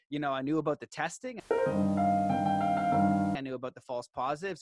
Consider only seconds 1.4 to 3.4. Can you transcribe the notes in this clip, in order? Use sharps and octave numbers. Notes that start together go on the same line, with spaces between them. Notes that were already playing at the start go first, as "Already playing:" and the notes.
A#4
C5
G2 D#3 D#5
F5
G2 D#3 G5
G5
F5
F5
G2 D#3 F5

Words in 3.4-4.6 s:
I knew about the false positives.